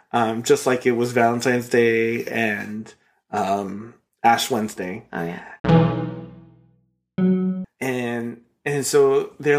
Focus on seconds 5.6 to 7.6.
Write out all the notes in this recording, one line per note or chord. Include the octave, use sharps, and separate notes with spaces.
B1 E3
F#3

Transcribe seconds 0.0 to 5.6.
Um, just like it was Valentine's Day and um, Ash Wednesday, Oh yeah.